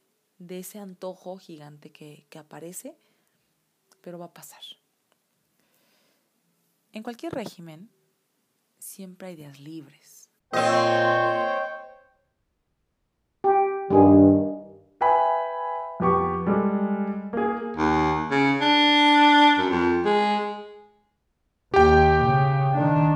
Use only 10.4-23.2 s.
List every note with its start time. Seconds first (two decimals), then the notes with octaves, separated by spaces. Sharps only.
10.53 A#2 C4 C5 C#5 D#5 G5
13.44 G4
13.90 G2 D#3 G3 G#4
15.01 B4 E5 G5 G#5 B5
16.00 F2 B3 G4 C#6
16.46 G3 G#3 A4
17.33 A#3 G#4
17.77 D#2
18.31 C#3
18.61 D4
19.58 F#2
19.70 F2
20.05 G#3
21.74 D#2 G4 G5
22.24 C#3
22.73 D#3 D4